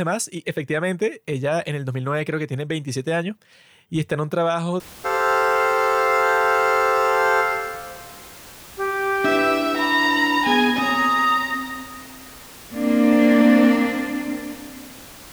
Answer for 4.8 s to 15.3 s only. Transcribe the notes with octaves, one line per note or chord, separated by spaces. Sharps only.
G4 A4 C5 F5
G4
D4 E4 B4 E5
A#5 B5
B3 G#4 G#5
C4 C#5 A#5 D#6
A#3 C4 D4